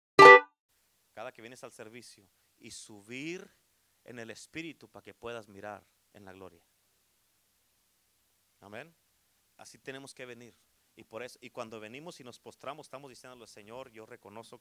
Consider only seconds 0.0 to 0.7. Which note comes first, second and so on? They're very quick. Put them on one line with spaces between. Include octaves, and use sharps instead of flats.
G4 A5 B4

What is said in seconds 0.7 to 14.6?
cada que vienes al servicio, y subir en el Espíritu para que puedas mirar en la gloria. Amén. Así tenemos que venir. Y por eso, y cuando venimos y nos postramos, estamos diciéndole, Señor, yo reconozco